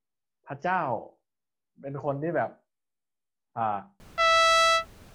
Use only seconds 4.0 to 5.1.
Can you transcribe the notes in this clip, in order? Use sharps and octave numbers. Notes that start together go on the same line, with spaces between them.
E5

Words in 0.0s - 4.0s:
พระเจ้าเป็นคนที่แบบอ่า